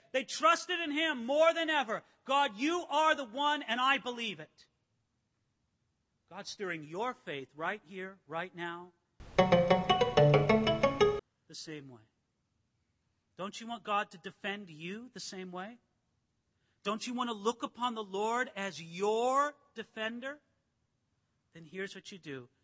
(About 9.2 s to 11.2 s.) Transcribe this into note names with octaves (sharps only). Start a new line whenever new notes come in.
F#3
F3
F#3
F#4
B4
D3
G#2
A3
E4
C#4
G#4